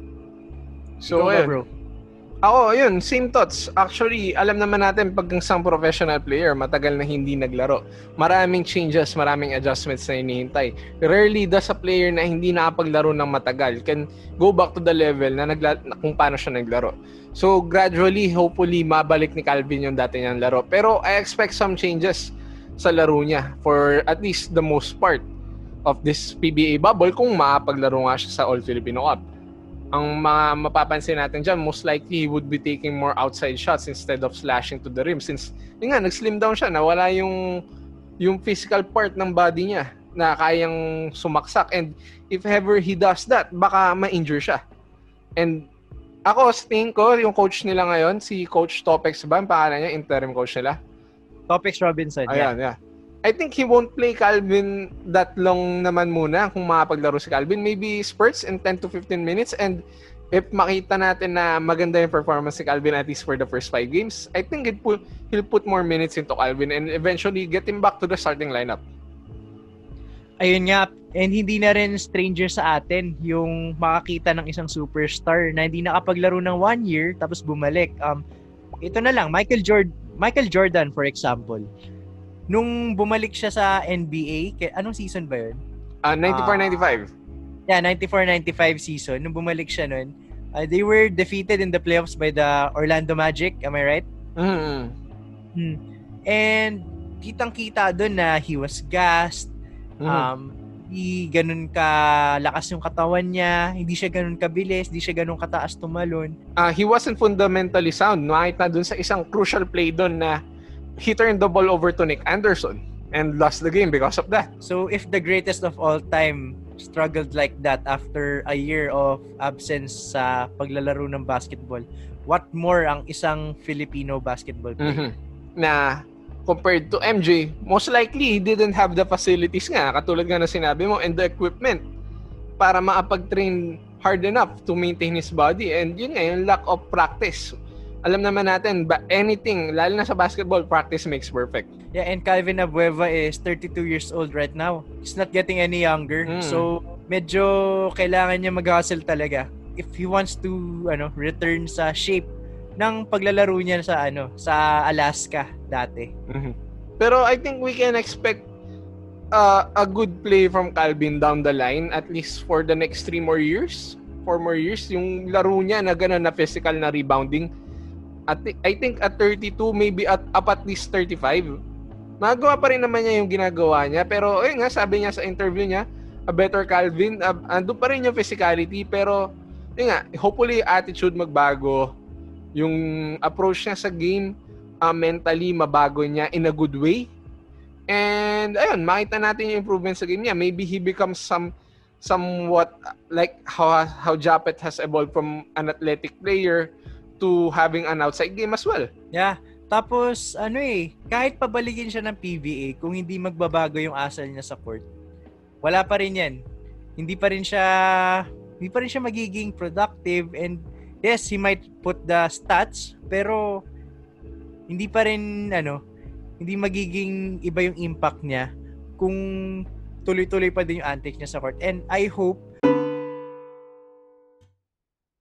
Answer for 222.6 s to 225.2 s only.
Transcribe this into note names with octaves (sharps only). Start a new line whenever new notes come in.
D3 B3 B4